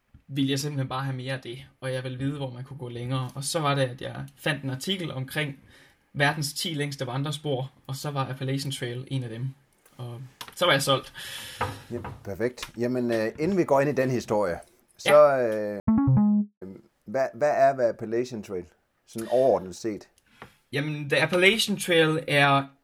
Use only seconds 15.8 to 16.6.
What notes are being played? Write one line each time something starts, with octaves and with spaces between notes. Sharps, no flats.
A3
C#4
C3
G#3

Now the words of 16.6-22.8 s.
uh, hvad, hvad er hvad Appalachian Trail? Sådan overordnet set. Jamen, The Appalachian Trail er